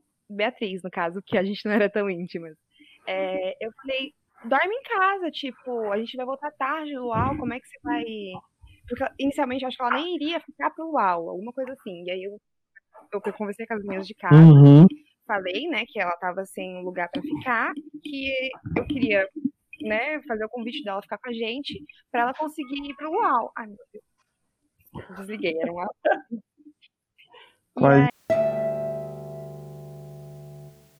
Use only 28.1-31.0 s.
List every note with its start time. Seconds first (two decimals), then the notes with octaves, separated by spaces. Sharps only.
28.30 D2 G#2 G3 E5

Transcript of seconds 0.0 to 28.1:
Beatriz, no caso, que a gente não era tão íntimas. É, eu falei, dorme em casa, tipo, a gente vai voltar tarde do UAU, como é que você vai. Porque inicialmente eu acho que ela nem iria ficar pro UAU, alguma coisa assim. E aí eu, eu conversei com as meninas de casa, Uhum. falei, né, que ela tava sem lugar pra ficar, que eu queria, né, fazer o convite dela ficar com a gente, pra ela conseguir ir pro UAU. Ai, meu Deus. Desliguei, era um E Pode